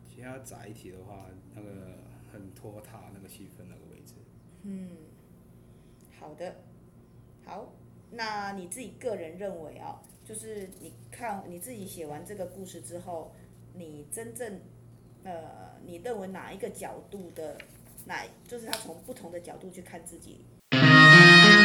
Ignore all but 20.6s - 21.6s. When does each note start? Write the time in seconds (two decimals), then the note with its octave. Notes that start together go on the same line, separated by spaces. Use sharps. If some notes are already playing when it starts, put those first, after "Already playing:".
20.73 C3
20.82 D#3 D#5
21.13 F3
21.44 G#3